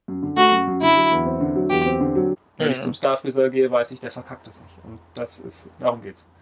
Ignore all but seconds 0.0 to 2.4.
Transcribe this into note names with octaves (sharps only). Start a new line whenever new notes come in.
F#2
D3
A3 F#4
F#2
F#2
D3 E4
F#3
E2
C4
D3
F#3
E2 G4
C4
D3
F#3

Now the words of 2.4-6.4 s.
Wenn ich Mhm. zum Starfriseur gehe, weiß ich, der verkackt es nicht. Und das ist, darum geht's.